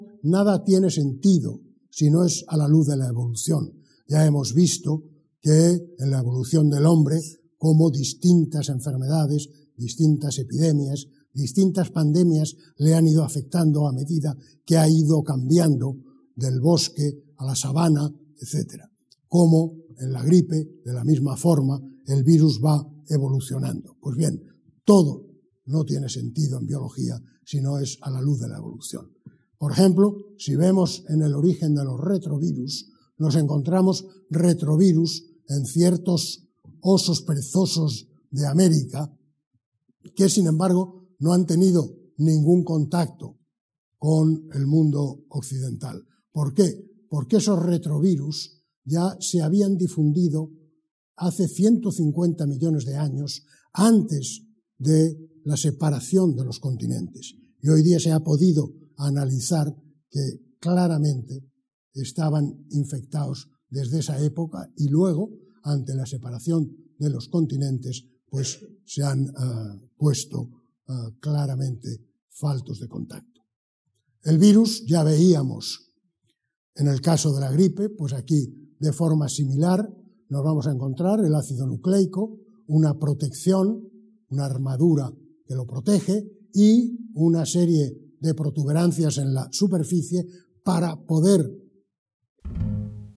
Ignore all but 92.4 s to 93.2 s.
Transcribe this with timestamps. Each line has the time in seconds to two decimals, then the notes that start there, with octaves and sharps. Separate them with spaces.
92.45 E2
92.50 A2
92.55 E3
92.60 G#2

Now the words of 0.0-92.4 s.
nada tiene sentido si no es a la luz de la evolución. Ya hemos visto que en la evolución del hombre, como distintas enfermedades, distintas epidemias, distintas pandemias le han ido afectando a medida que ha ido cambiando del bosque a la sabana, etc. Como en la gripe, de la misma forma, el virus va evolucionando. Pues bien, todo no tiene sentido en biología si no es a la luz de la evolución. Por ejemplo, si vemos en el origen de los retrovirus, nos encontramos retrovirus en ciertos osos perezosos de América, que sin embargo no han tenido ningún contacto con el mundo occidental. ¿Por qué? Porque esos retrovirus ya se habían difundido hace 150 millones de años antes de la separación de los continentes. Y hoy día se ha podido analizar que claramente estaban infectados desde esa época y luego, ante la separación de los continentes, pues se han uh, puesto uh, claramente faltos de contacto. El virus ya veíamos en el caso de la gripe, pues aquí de forma similar nos vamos a encontrar el ácido nucleico, una protección, una armadura que lo protege y una serie de protuberancias en la superficie para poder